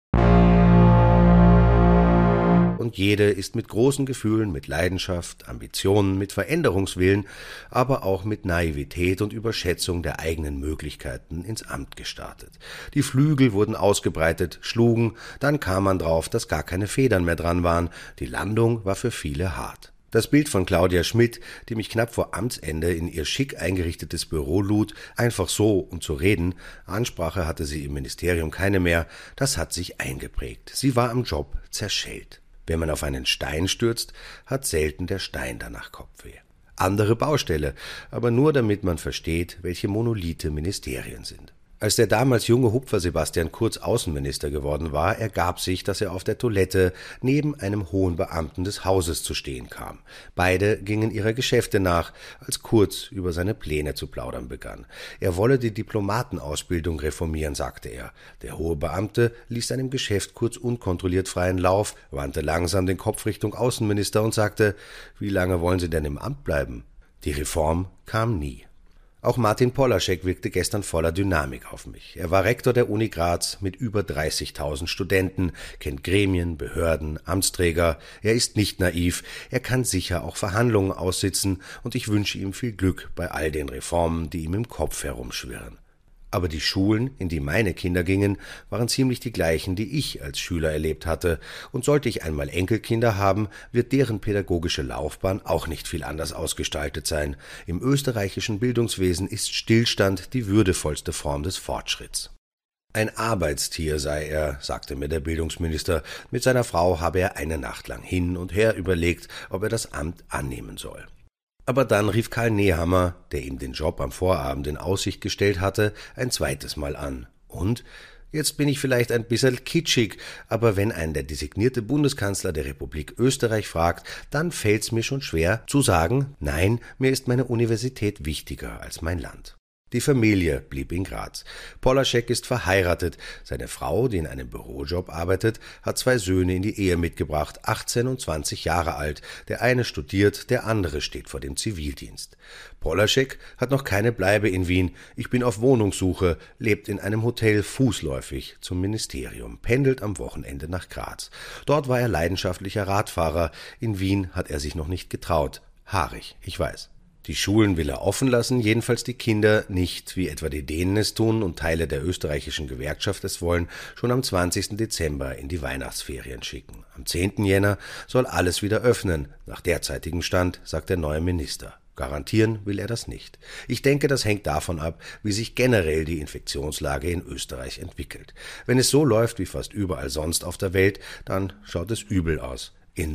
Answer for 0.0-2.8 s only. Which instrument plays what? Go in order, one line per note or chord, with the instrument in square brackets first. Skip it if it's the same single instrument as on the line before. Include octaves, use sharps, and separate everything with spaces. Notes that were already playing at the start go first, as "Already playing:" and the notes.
[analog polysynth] A#1 F3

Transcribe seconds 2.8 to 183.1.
und jede ist mit großen Gefühlen, mit Leidenschaft, Ambitionen, mit Veränderungswillen, aber auch mit Naivität und Überschätzung der eigenen Möglichkeiten ins Amt gestartet. Die Flügel wurden ausgebreitet, schlugen, dann kam man drauf, dass gar keine Federn mehr dran waren. Die Landung war für viele hart. Das Bild von Claudia Schmidt, die mich knapp vor Amtsende in ihr schick eingerichtetes Büro lud, einfach so, um zu reden, Ansprache hatte sie im Ministerium keine mehr, das hat sich eingeprägt. Sie war am Job zerschellt. Wenn man auf einen Stein stürzt, hat selten der Stein danach Kopfweh. Andere Baustelle, aber nur damit man versteht, welche Monolithe Ministerien sind. Als der damals junge Hupfer Sebastian Kurz Außenminister geworden war, ergab sich, dass er auf der Toilette neben einem hohen Beamten des Hauses zu stehen kam. Beide gingen ihrer Geschäfte nach, als Kurz über seine Pläne zu plaudern begann. Er wolle die Diplomatenausbildung reformieren, sagte er. Der hohe Beamte ließ seinem Geschäft kurz unkontrolliert freien Lauf, wandte langsam den Kopf Richtung Außenminister und sagte, wie lange wollen Sie denn im Amt bleiben? Die Reform kam nie. Auch Martin Polaschek wirkte gestern voller Dynamik auf mich. Er war Rektor der Uni Graz mit über 30.000 Studenten, kennt Gremien, Behörden, Amtsträger. Er ist nicht naiv, er kann sicher auch Verhandlungen aussitzen und ich wünsche ihm viel Glück bei all den Reformen, die ihm im Kopf herumschwirren. Aber die Schulen, in die meine Kinder gingen, waren ziemlich die gleichen, die ich als Schüler erlebt hatte, und sollte ich einmal Enkelkinder haben, wird deren pädagogische Laufbahn auch nicht viel anders ausgestaltet sein. Im österreichischen Bildungswesen ist Stillstand die würdevollste Form des Fortschritts. Ein Arbeitstier sei er, sagte mir der Bildungsminister, mit seiner Frau habe er eine Nacht lang hin und her überlegt, ob er das Amt annehmen soll. Aber dann rief Karl Nehammer, der ihm den Job am Vorabend in Aussicht gestellt hatte, ein zweites Mal an. Und Jetzt bin ich vielleicht ein bisschen kitschig, aber wenn ein der designierte Bundeskanzler der Republik Österreich fragt, dann fällt's mir schon schwer zu sagen, nein, mir ist meine Universität wichtiger als mein Land. Die Familie blieb in Graz. Polaschek ist verheiratet. Seine Frau, die in einem Bürojob arbeitet, hat zwei Söhne in die Ehe mitgebracht, 18 und 20 Jahre alt. Der eine studiert, der andere steht vor dem Zivildienst. Polaschek hat noch keine Bleibe in Wien. Ich bin auf Wohnungssuche, lebt in einem Hotel fußläufig zum Ministerium, pendelt am Wochenende nach Graz. Dort war er leidenschaftlicher Radfahrer. In Wien hat er sich noch nicht getraut. Haarig, ich weiß. Die Schulen will er offen lassen, jedenfalls die Kinder nicht, wie etwa die Dänen es tun und Teile der österreichischen Gewerkschaft es wollen, schon am 20. Dezember in die Weihnachtsferien schicken. Am 10. Jänner soll alles wieder öffnen, nach derzeitigem Stand, sagt der neue Minister. Garantieren will er das nicht. Ich denke, das hängt davon ab, wie sich generell die Infektionslage in Österreich entwickelt. Wenn es so läuft wie fast überall sonst auf der Welt, dann schaut es übel aus. In